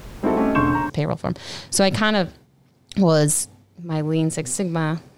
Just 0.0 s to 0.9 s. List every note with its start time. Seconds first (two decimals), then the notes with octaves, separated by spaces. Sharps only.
0.23 G3 C4 D#4 E4 F#4 A4
0.37 A3 C#4 G4 D#5
0.55 E1 D3 C6 C#6 G6 E7
0.75 A#5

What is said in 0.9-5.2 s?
payroll for them. So I kind of was my Lean Six Sigma,